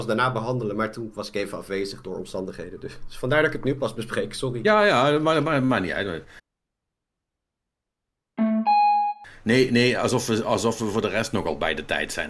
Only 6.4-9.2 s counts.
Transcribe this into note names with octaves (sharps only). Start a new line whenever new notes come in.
A3
G#5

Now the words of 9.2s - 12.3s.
Nee, nee alsof, we, alsof we voor de rest nogal bij de tijd zijn.